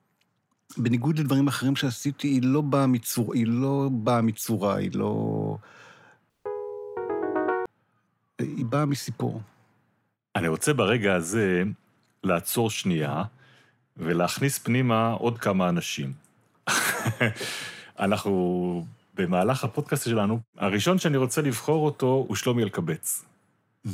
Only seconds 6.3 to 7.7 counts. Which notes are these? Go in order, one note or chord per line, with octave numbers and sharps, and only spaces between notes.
G#4 B4
F#4 A#4
E4 G#4
D#4 F#4
D#4 F#4
F#4 A#4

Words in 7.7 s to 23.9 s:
היא באה מסיפור. אני רוצה ברגע הזה לעצור שנייה ולהכניס פנימה עוד כמה אנשים. אנחנו, במהלך הפודקאסט שלנו, הראשון שאני רוצה לבחור אותו הוא שלומי אלקבץ.